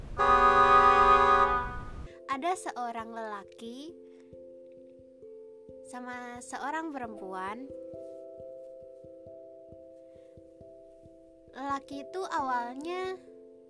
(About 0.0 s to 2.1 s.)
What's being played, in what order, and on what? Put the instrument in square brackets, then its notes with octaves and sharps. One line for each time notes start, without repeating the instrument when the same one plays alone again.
[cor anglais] B3 [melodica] G4 G#4 C#5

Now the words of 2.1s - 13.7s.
ada seorang lelaki sama seorang perempuan. Lelaki itu awalnya